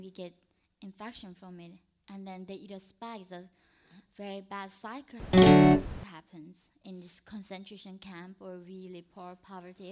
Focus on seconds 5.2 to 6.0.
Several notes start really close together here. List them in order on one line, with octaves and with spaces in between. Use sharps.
F#3 F#4 A3 D3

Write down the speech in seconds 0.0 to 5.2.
we get infection from it. And then they eat us back. So very bad cycle